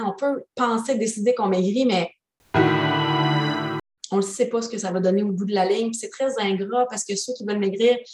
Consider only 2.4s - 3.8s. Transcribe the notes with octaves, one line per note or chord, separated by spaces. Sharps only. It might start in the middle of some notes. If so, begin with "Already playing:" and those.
A2 D3 D#3 F#4 B5